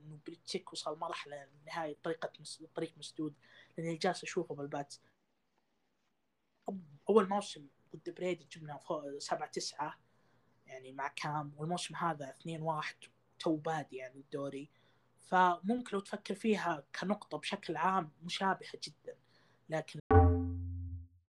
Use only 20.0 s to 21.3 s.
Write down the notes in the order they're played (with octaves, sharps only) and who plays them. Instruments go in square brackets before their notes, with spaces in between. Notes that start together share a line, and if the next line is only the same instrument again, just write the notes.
[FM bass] F2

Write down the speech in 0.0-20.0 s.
إنه بالتشيك وصل مرحله نهايه طريقة مس... طريق مسدود لأن اللي جالس أشوفه بالبات. أول موسم ضد بريدي جبنا فوق 7 9 يعني مع كام والموسم هذا 2 1 تو بادي يعني الدوري. فممكن لو تفكر فيها كنقطة بشكل عام مشابهة جدا لكن